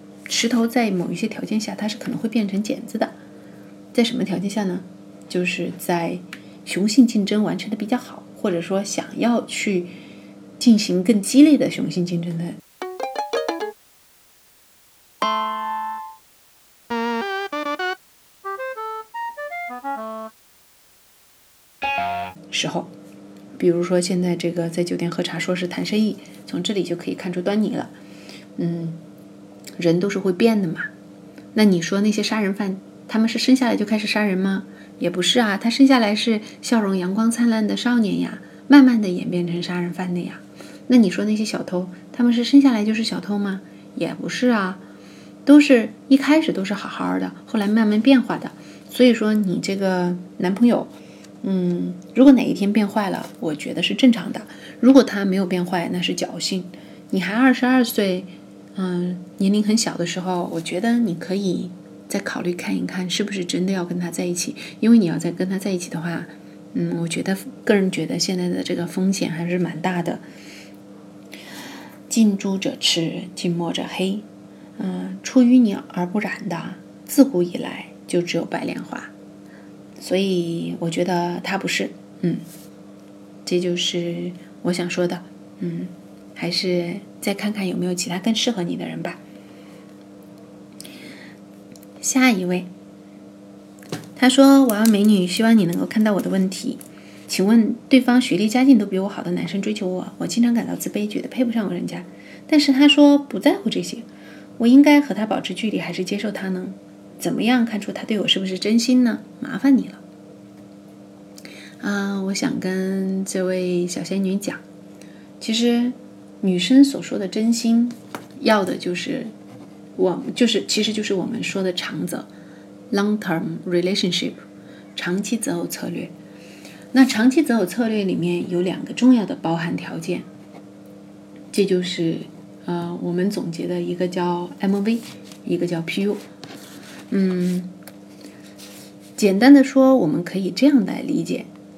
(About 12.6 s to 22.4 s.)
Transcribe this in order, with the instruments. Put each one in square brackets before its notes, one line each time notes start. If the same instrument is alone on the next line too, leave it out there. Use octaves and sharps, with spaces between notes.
[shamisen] F#4
C5 G5
D5 G#5
A#4 C#5 D#5
E4 D5 G#5
A3 G#4
[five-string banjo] A3 [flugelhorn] A5 [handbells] C6
[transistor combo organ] A#3
G4
D4
D4
F#4
[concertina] G4
C5
A4
A#5
D5
F5
B3
C#4
A3
[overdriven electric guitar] C#4 [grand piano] G#5
[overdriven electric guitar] F#2 [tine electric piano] F5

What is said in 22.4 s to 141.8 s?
时候，比如说现在这个在酒店喝茶，说是谈生意，从这里就可以看出端倪了。嗯，人都是会变的嘛。那你说那些杀人犯，他们是生下来就开始杀人吗？也不是啊，他生下来是笑容阳光灿烂的少年呀，慢慢的演变成杀人犯的呀。那你说那些小偷，他们是生下来就是小偷吗？也不是啊，都是一开始都是好好的，后来慢慢变化的。所以说，你这个男朋友，嗯，如果哪一天变坏了，我觉得是正常的。如果他没有变坏，那是侥幸。你还二十二岁，嗯，年龄很小的时候，我觉得你可以再考虑看一看，是不是真的要跟他在一起。因为你要再跟他在一起的话，嗯，我觉得个人觉得现在的这个风险还是蛮大的。近朱者赤，近墨者黑，嗯，出淤泥而不染的，自古以来。就只有白莲花，所以我觉得他不是，嗯，这就是我想说的，嗯，还是再看看有没有其他更适合你的人吧。下一位，他说：“我要美女，希望你能够看到我的问题。请问对方学历家境都比我好的男生追求我，我经常感到自卑，觉得配不上人家。但是他说不在乎这些，我应该和他保持距离还是接受他呢？怎么样看出他对我是不是真心呢？麻烦你了。啊，我想跟这位小仙女讲，其实女生所说的真心，要的就是我就是其实就是我们说的长则 （long-term relationship），长期择偶策略。那长期择偶策略里面有两个重要的包含条件，这就是 呃我们总结的一个叫 MV，一个叫 PU。嗯，简单的说，我们可以这样来理解